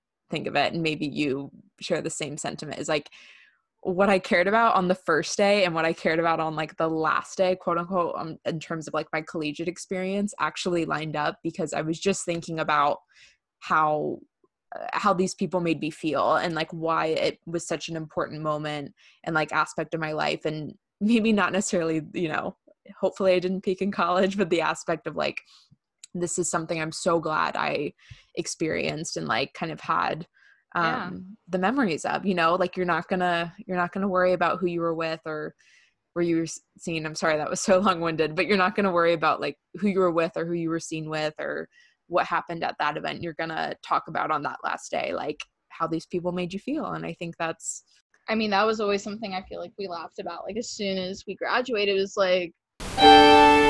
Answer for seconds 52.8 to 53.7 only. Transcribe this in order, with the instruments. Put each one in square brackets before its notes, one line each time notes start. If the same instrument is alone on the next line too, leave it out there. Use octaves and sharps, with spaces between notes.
[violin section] D4 A4 G5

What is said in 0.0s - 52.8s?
think of it and maybe you share the same sentiment is like what I cared about on the first day and what I cared about on like the last day, quote unquote, um, in terms of like my collegiate experience actually lined up because I was just thinking about how how these people made me feel and like why it was such an important moment and like aspect of my life and maybe not necessarily you know hopefully i didn't peak in college but the aspect of like this is something i'm so glad i experienced and like kind of had um Yeah. the memories of you know like you're not gonna you're not gonna worry about who you were with or where you were seen i'm sorry that was so long-winded but you're not gonna worry about like who you were with or who you were seen with or what happened at that event you're gonna talk about on that last day like how these people made you feel and i think that's I mean, that was always something I feel like we laughed about. Like as soon as we graduated, it was like,